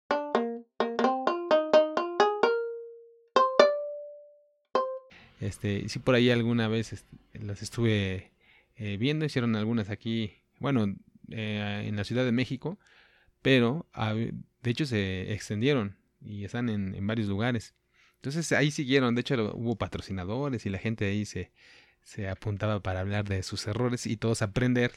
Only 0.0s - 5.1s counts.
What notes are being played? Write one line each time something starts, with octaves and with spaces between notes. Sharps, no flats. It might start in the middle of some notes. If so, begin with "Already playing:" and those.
D4
A#3
A#3
A#3
C4
F4
D#4
D#4
F4
G#4
A#4
C5
D5
C5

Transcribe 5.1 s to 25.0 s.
Este, sí por ahí alguna vez este, las estuve eh, viendo, hicieron algunas aquí, bueno, en la Ciudad de México, pero de hecho se extendieron y están en, varios lugares. Entonces ahí siguieron, de hecho hubo patrocinadores y la gente ahí se, se apuntaba para hablar de sus errores y todos aprender.